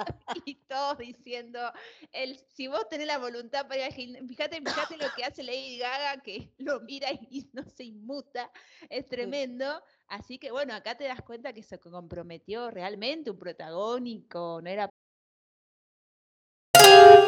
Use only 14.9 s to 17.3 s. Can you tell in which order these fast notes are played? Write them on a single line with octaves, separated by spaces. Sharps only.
F5 G#4 G4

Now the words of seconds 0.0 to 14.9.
y todos diciendo, el, si vos tenés la voluntad para ir al fíjate, fíjate lo que hace Lady Gaga, que lo mira y, y no se inmuta, es tremendo. Así que bueno, acá te das cuenta que se comprometió realmente un protagónico, no era